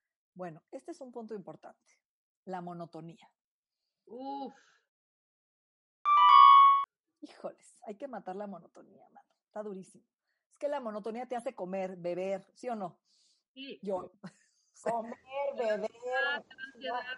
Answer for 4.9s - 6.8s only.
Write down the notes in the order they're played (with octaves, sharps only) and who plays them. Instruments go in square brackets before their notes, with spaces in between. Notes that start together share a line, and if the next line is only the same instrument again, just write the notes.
[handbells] D6
B5
C#6